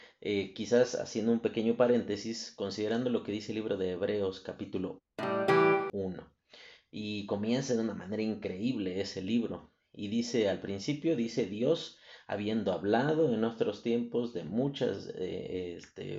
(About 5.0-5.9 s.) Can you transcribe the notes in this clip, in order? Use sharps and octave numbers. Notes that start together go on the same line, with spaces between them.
A2 G3
A2 E3 G3 G4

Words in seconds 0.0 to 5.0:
eh, quizás haciendo un pequeño paréntesis, considerando lo que dice el libro de Hebreos capítulo